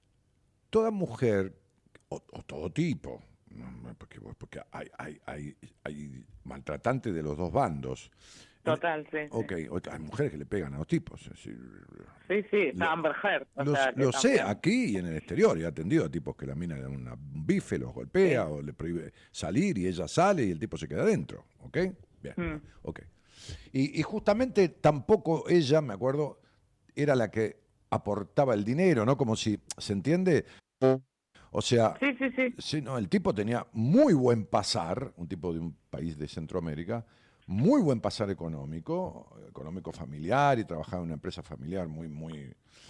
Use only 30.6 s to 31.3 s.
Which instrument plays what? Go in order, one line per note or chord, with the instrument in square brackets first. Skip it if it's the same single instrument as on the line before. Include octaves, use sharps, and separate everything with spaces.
[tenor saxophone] C3